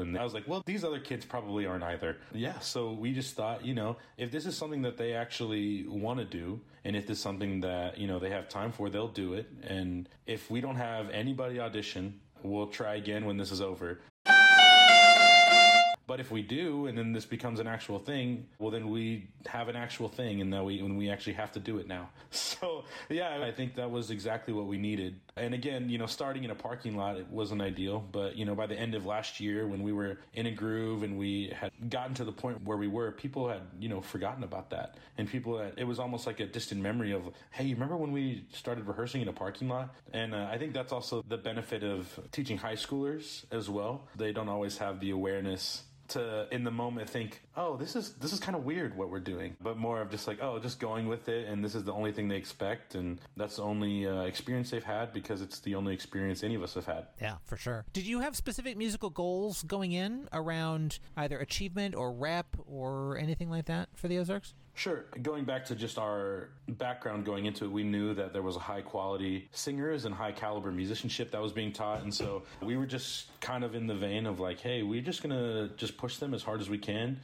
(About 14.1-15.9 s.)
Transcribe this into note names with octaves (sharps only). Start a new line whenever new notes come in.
G5
F#5
F5
F5
F5